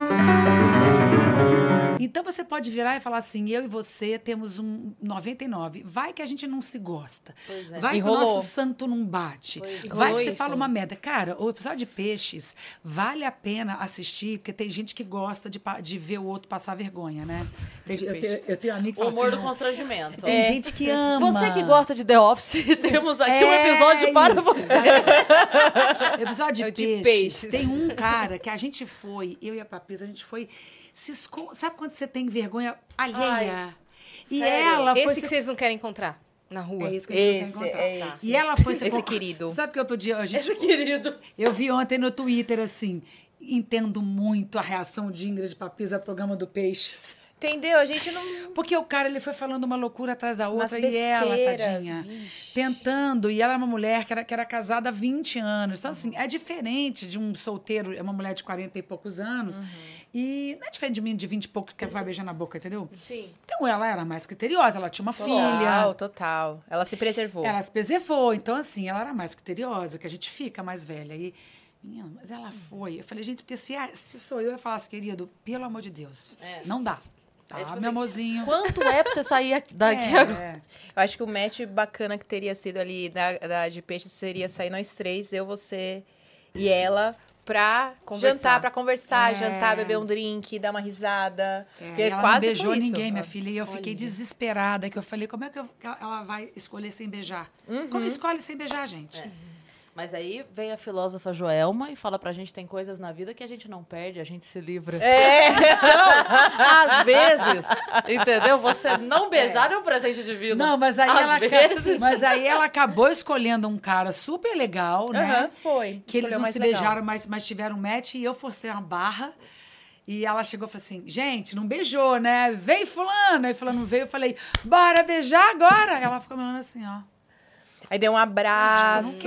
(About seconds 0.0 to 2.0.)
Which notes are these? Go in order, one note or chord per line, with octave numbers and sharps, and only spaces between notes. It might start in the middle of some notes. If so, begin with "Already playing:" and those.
Already playing: D4
G3
G2
F#4
G2 G3
A2 D4
B2
C#3 G3
B2 F#3
A2
D3
B2
C#3 C#4
D3
F#3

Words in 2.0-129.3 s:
Então você pode virar e falar assim: eu e você temos um 99. Vai que a gente não se gosta. Pois é. Vai E que o nosso santo não bate. Pois é. Vai que você isso. fala uma merda. Cara, o episódio de peixes vale a pena assistir, porque tem gente que gosta de, pa- de ver o outro passar vergonha, né? Tem, De eu, tenho, peixes. eu tenho um amigo que O fala humor assim, do "Não, constrangimento. Tem gente que ama. Você que gosta de The Office, temos aqui um É episódio para isso, você. exatamente. Episódio É de, o de peixes. peixes. Tem um cara que a gente foi, eu e a Papisa, a gente foi se esco... Sabe quando você tem vergonha alheia? e sério? ela foi Esse se... que vocês não querem encontrar na rua. É isso que a gente Esse, quer encontrar. é esse. E ela foi se Esse querido. Sabe que outro dia a gente Esse querido. eu vi ontem no Twitter assim, entendo muito a reação de Ingrid Papisa ao programa do Peixes. Entendeu? A gente não. Porque o cara ele foi falando uma loucura atrás da outra e ela, tadinha, ixi. tentando. E ela era uma mulher que era, que era casada há 20 anos. Então, assim, é diferente de um solteiro, é uma mulher de 40 e poucos anos. Uhum. E não é diferente de mim de 20 e poucos que vai beijar na boca, entendeu? Sim. Então, ela era mais criteriosa, ela tinha uma Total, filha. total. Ela se preservou. Ela se preservou. Então, assim, ela era mais criteriosa, que a gente fica mais velha. E, menina, mas ela foi. Eu falei, gente, porque se, a- se sou eu, eu falasse, querido, pelo amor de Deus, É. não dá. Tá, É tipo meu assim, amorzinho. Quanto é pra você sair aqui- daqui É, agora? é. Eu acho que o match bacana que teria sido ali da, da de peixe seria sair nós três, eu, você e ela, pra Conversar. jantar, pra conversar, É. jantar, beber um drink, dar uma risada. É, e ela quase não beijou foi isso. ninguém, minha filha. E eu fiquei desesperada, que eu falei, como é que eu- que ela vai escolher sem beijar? Uhum. Como escolhe sem beijar, gente? É. Mas aí vem a filósofa Joelma e fala pra gente tem coisas na vida que a gente não perde, a gente se livra. É. Então, às vezes, entendeu? Você não beijar é, um presente divino. Não, mas aí, às ela, vezes. mas aí ela acabou escolhendo um cara super legal, né? Aham, foi. Que eles não se legal. beijaram, mas, mas tiveram match e eu forcei uma barra. E ela chegou e falou assim: gente, não beijou, né? Vem fulano. Aí fulano veio, eu falei, bora beijar agora. Ela ficou me olhando assim, ó. Aí deu um Tipo, abraço.